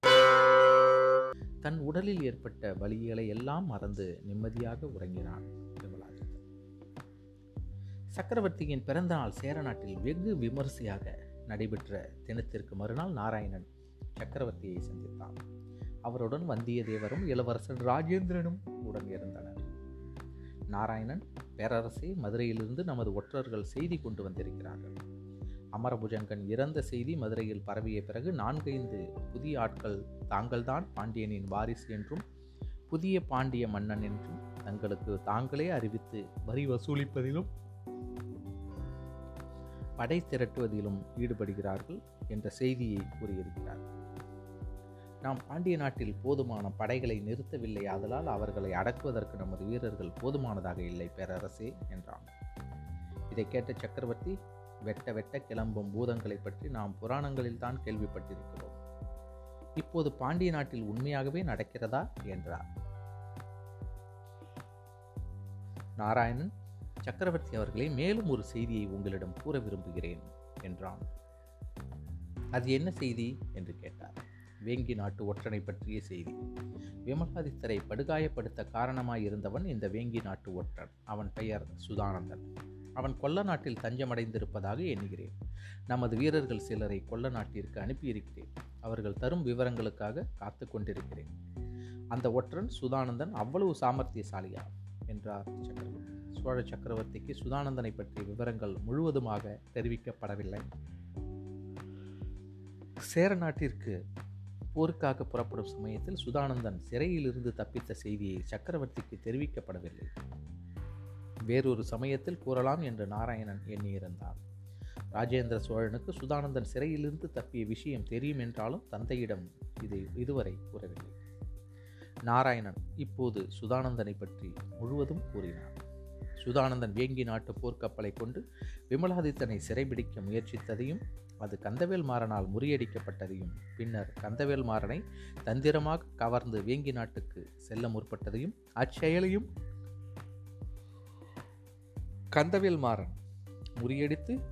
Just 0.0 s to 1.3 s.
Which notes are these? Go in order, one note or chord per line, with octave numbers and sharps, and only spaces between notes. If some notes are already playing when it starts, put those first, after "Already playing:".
C3 B4 C5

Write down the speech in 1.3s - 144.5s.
தன் உடலில் ஏற்பட்ட வலிகளை எல்லாம் மறந்து நிம்மதியாக உறங்கினான் விமலாஜித்தன் சக்கரவர்த்தியின் பிறந்த நாள் சேர நாட்டில் வெகு விமரிசையாக நடைபெற்ற தினத்திற்கு மறுநாள் நாராயணன் சக்கரவர்த்தியை சந்தித்தான். அவருடன் வந்தியத்தேவரும் இளவரசர் ராஜேந்திரனும் உடன் இருந்தனர். நாராயணன் பேரரசே மதுரையிலிருந்து நமது ஒற்றர்கள் செய்தி கொண்டு வந்திருக்கிறார்கள். அமரபுஜங்கன் இறந்த செய்தி மதுரையில் பரவிய பிறகு நான்கைந்து புதிய ஆட்கள் தாங்கள்தான் பாண்டியனின் வாரிசு என்றும் புதிய பாண்டிய மன்னன் என்றும் தங்களுக்கு தாங்களே அறிவித்து வரி வசூலிப்பதிலும் படை திரட்டுவதிலும் ஈடுபடுகிறார்கள் என்ற செய்தியை கூறியிருக்கிறார்கள் நாம் பாண்டிய நாட்டில் போதுமான படைகளை நிறுத்தவில்லை. ஆதலால் அவர்களை அடக்குவதற்கு நமது வீரர்கள் போதுமானதாக இல்லை பேரரசே என்றான். இதை கேட்ட சக்கரவர்த்தி வெட்ட வெட்ட கிளம்பும் பூதங்களை பற்றி நாம் புராணங்களில் தான் கேள்விப்பட்டிருக்கிறோம். இப்போது பாண்டிய நாட்டில் உண்மையாகவே நடக்கிறதா? என்றார். நாராயணன் சக்கரவர்த்தி அவர்களே மேலும் ஒரு செய்தியை உங்களிடம் கூற விரும்புகிறேன் என்றான். அது என்ன செய்தி? என்று கேட்டார். வேங்கி நாட்டு ஒற்றனை பற்றிய செய்தி. விமலாதித்தரை படுகாயப்படுத்த காரணமாய் இருந்தவன் இந்த வேங்கி நாட்டு ஒற்றன். அவன் பெயர் சுதானந்தன். அவன் கொல்ல நாட்டில் தஞ்சமடைந்திருப்பதாக எண்ணுகிறேன். நமது வீரர்கள் சிலரை கொல்ல நாட்டிற்கு அனுப்பியிருக்கிறேன். அவர்கள் தரும் விவரங்களுக்காக காத்து கொண்டிருக்கிறேன். அந்த ஒற்றன் சுதானந்தன் அவ்வளவு சாமர்த்தியசாலியா என்றார் சக்கரவர்த்தி. சோழ சக்கரவர்த்திக்கு சுதானந்தனை பற்றிய விவரங்கள் முழுவதுமாக தெரிவிக்கப்படவில்லை. சேர நாட்டிற்கு போருக்காக புறப்படும் சமயத்தில் சுதானந்தன் சிறையிலிருந்து தப்பித்த செய்தியை சக்கரவர்த்திக்கு தெரிவிக்கப்படவில்லை. வேறொரு சமயத்தில் கூறலாம் என்று நாராயணன் எண்ணியிருந்தான். ராஜேந்திர சோழனுக்கு சுதானந்தன் சிறையிலிருந்து தப்பிய விஷயம் தெரியும் என்றாலும் தந்தையிடம் இதை இதுவரை கூறவில்லை. நாராயணன் இப்போது சுதானந்தனை பற்றி முழுவதும் கூறினான். சுதானந்தன் வேங்கி நாட்டு போர்க்கப்பலை கொண்டு விமலாதித்தனை சிறைபிடிக்க முயற்சித்ததையும் அது கந்தவேல் மாறனால் முறியடிக்கப்பட்டதையும் பின்னர் கந்தவேல் மாறனை தந்திரமாக கவர்ந்து வேங்கி நாட்டுக்கு செல்ல முற்பட்டதையும் அச்செயலையும் கந்தவேல் மாறன் முறியடித்து